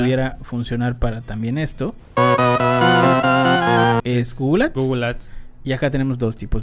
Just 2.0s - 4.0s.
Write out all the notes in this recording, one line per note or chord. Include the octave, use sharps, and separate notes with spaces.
B2 C#5
B2 D#5
B2 E5
F3 F#5
C3 E5
C3 F5
F3 F#5
G#5
A#2
G5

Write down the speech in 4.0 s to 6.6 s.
es Google Ads. Google Ads. Y acá tenemos dos tipos